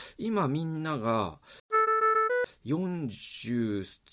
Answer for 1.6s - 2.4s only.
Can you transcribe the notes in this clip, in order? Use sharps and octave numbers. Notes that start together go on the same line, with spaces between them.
A4
A4
A4
A4
B4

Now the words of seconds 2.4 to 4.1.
40